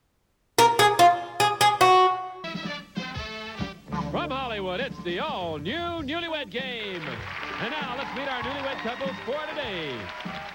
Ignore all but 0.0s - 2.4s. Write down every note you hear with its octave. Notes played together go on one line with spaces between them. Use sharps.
A#4
G#4
F4
G#4
G#4
F#4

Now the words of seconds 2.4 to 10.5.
From Hollywood, it's the all new Newlywed Game. And now let's meet our newlywed couples for today.